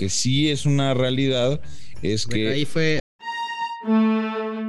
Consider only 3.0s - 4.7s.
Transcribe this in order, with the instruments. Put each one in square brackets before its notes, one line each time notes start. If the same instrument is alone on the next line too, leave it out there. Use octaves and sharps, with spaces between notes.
[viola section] A#5
A3